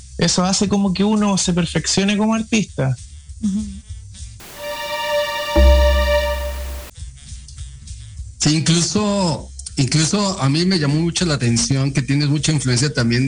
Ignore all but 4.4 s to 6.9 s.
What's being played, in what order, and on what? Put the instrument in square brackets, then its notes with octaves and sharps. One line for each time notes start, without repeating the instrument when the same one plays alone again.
[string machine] D5 A#5
[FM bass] C2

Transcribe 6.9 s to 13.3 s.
Sí, incluso, incluso a mí me llamó mucho la atención que tienes mucha influencia también